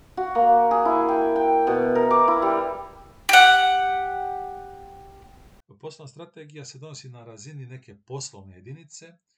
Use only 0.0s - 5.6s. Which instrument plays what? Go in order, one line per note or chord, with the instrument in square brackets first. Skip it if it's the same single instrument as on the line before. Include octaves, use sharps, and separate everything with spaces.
[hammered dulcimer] F#4
A#3
G#4
E4
G5
G5
B2
A#4
D6
E4
G3
[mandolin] G4 F#5